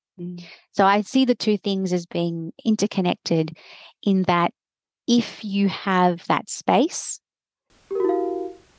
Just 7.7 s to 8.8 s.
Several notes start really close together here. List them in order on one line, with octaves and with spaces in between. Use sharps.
G4 A#4 F#4 E4 F5